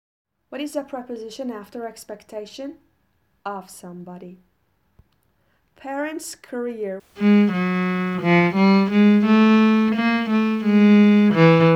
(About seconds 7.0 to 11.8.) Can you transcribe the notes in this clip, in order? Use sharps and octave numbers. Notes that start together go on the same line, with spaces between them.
G#3
F#3
F3
G3
G#3
A3
A#3
A3
G#3
E3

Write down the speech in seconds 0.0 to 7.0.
What is a preposition after expectation? Of somebody. Parents' career.